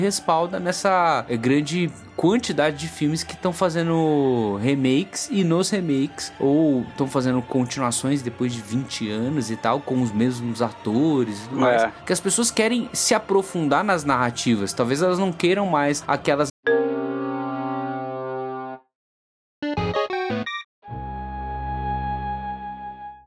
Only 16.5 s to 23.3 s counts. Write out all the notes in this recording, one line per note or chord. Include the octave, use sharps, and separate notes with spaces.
C3 C#4 A#4
D4
G#1 F2 G#4
G#4 C#5 D#5
F#4 G5
A2 B3
D6 A#6
C2 G#5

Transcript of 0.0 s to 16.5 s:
respalda nessa eh, grande quantidade de filmes que estão fazendo remakes e nos remakes ou estão fazendo continuações depois de 20 anos e tal com os mesmos atores e tudo mais. É. Que as pessoas querem se aprofundar nas narrativas. Talvez elas não queiram mais aquelas